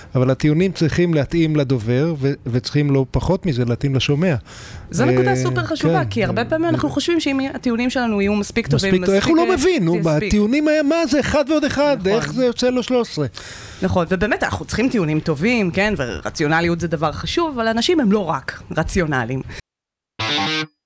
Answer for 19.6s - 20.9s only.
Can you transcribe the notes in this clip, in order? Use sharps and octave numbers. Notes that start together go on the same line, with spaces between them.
A2
D3
G2
D#3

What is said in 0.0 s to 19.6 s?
אבל הטיעונים צריכים להתאים לדובר וצריכים לא פחות מזה להתאים לשומע. זו אה, נקודה סופר חשובה, כן. כי הרבה פעמים אנחנו חושבים שאם הטיעונים שלנו יהיו מספיק טובים, מספיק, איך הוא אה, לא מבין, נו. בטיעונים מה זה אחד ועוד אחד, נכון. איך זה יוצא לו 13? נכון, ובאמת אנחנו צריכים טיעונים טובים, כן, ורציונליות זה דבר חשוב, אבל אנשים הם לא רק רציונליים.